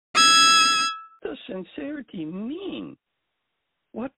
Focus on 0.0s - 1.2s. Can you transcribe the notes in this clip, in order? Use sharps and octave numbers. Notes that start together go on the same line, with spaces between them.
E6 G#6